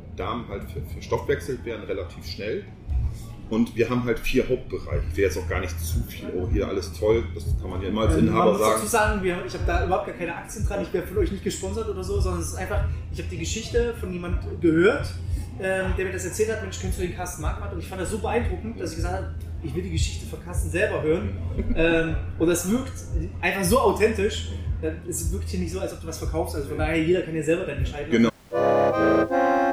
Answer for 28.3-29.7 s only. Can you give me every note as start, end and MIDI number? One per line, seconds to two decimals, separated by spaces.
28.53 28.89 44
28.53 28.89 49
28.53 28.89 56
28.53 28.89 65
28.53 28.89 71
28.53 28.89 74
28.92 29.22 40
28.92 29.22 45
28.92 29.22 72
28.92 29.22 75
28.92 29.22 79
29.30 29.70 60
29.30 29.70 61
29.30 29.70 65
29.30 29.70 72